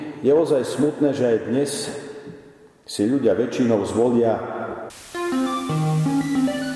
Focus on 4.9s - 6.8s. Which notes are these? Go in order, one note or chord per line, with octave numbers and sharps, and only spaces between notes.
F4
C4
D6
D#3
D#3
C#4
B6
C4
D5
F#6